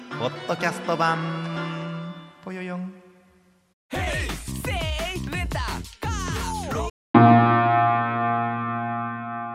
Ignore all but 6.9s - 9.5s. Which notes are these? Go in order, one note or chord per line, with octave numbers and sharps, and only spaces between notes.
A#2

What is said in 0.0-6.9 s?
ポッドキャスト版ぽよよん